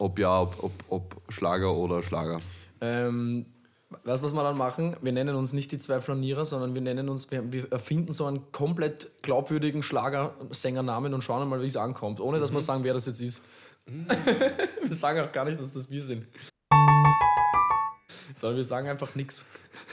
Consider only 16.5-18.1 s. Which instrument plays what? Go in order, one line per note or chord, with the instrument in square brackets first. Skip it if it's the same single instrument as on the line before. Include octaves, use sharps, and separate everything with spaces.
[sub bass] D3 [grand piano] A5 C#6
[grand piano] A5 C#6
A5 C#6
G#5 B5
G#5 B5
B5 D6
A5 C#6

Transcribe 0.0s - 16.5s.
Ob ja, ob, ob, ob Schlager oder Schlager. Ähm, weißt du, was wir dann machen? Wir nennen uns nicht die zwei Flanierer, sondern wir nennen uns, wir, wir erfinden so einen komplett glaubwürdigen Schlagersängernamen und schauen mal, wie es ankommt, ohne dass wir sagen, wer das jetzt ist. Wir sagen auch gar nicht, dass das wir sind,